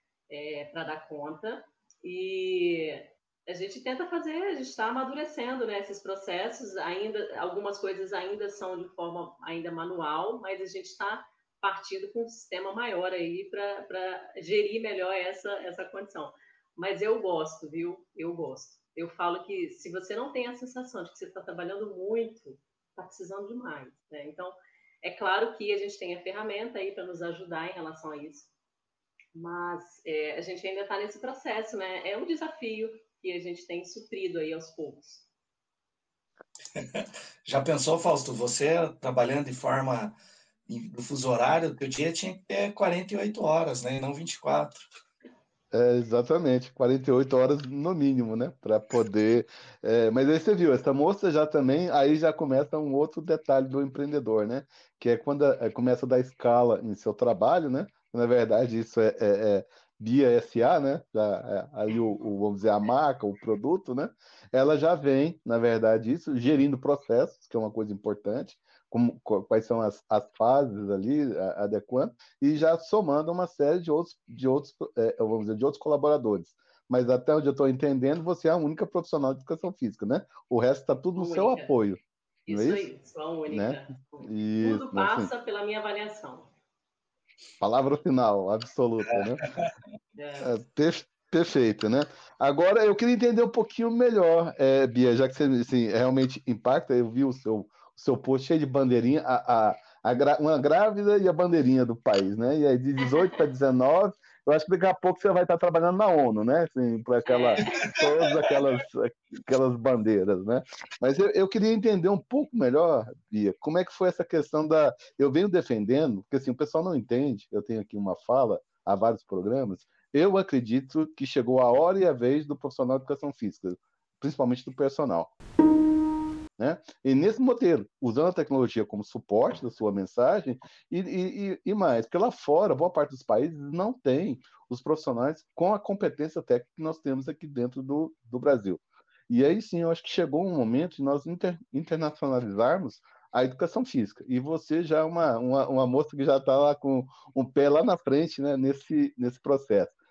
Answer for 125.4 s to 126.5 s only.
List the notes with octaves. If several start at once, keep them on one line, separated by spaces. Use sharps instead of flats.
D#4